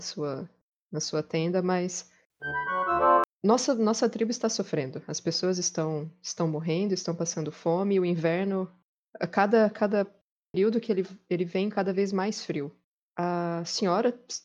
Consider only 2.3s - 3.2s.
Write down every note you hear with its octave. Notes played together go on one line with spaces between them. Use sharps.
D2 D3 G6
B5
F#3 C#6 F#6
D2 F4 E6
C4 F4 A4 C5 D5